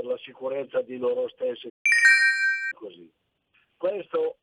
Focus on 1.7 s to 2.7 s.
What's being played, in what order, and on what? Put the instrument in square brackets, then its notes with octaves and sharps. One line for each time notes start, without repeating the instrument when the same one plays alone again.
[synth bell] D7
A#6
D7
G6